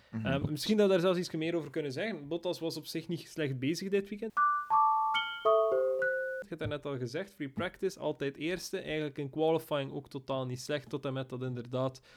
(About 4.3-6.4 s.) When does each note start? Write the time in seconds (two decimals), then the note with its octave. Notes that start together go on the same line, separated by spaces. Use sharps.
4.37 D6 F#6
4.70 A5 C#6 D6
5.14 F6 C#7 F#7 G7
5.45 A4 E5 C#6 D#6
5.72 G4 C5
5.99 C5 F#6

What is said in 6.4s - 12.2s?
Je hebt dat net al gezegd. Free practice, altijd eerste. Eigenlijk in qualifying ook totaal niet slecht. Tot en met dat inderdaad